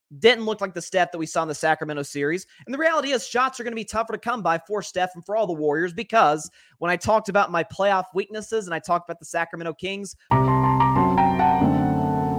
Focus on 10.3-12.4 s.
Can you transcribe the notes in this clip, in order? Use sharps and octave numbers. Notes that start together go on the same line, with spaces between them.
C2 C3 G3 C4 A#5 D6
A5 C6
A5 C6
A#5 D6
F#2 F#3 C4 A5 C6
G5 A#5
F#5 A5
F#2 D3 A3 C4